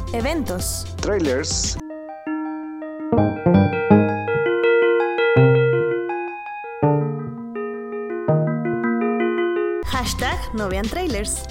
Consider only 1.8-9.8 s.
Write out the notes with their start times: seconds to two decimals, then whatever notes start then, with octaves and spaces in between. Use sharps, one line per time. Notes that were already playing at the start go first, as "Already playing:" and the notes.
Already playing: D#4
1.90 D#5
2.09 G5
2.27 D#4
2.45 G5
2.63 D#4
2.82 D#5
3.00 D#4
3.12 A#3
3.17 G#2 G#3 G5
3.36 A#4
3.46 F3
3.54 G2 G3 G5
3.73 A#4
3.90 G#2 G#3 G#5
4.09 G#5
4.28 A#4
4.46 F4
4.63 A#4
4.82 F4
5.00 G#5
5.18 A#4
5.36 C3 C4 A#4
5.55 A#4
5.73 F4
5.91 F4
6.09 G#5
6.28 G#5
6.46 G#5
6.64 A#4
6.82 D3 D4 G#4
7.01 A#3
7.19 A#3
7.37 A#3
7.55 G#4
7.74 A#3
7.92 G#4
8.10 F4
8.28 D#3 A#3 D#4
8.47 A#3
8.65 F4
8.84 A#3
9.01 G#4
9.20 F4
9.38 F4
9.56 G#4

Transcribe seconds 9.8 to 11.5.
Hashtag no vean trailers.